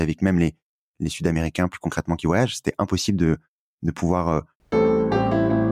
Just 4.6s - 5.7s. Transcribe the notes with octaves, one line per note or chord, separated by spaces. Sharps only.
A1 A2 G3 C4 A4
A1 A2 G3 C4 G4
E4
A2 G3 C4 E4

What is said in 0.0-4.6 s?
avec même les, les Sud-Américains plus concrètement qui voyagent. C'était impossible de, de pouvoir euh,